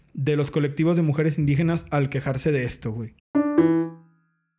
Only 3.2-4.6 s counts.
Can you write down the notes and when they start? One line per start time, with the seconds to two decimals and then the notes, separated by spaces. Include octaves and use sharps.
3.35 D4
3.58 E3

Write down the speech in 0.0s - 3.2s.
de los colectivos de mujeres indígenas al quejarse de esto, güey.